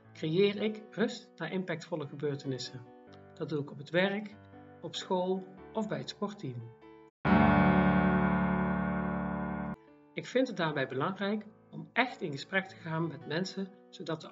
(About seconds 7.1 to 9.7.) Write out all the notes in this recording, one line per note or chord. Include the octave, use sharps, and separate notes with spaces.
D2 G2 F#3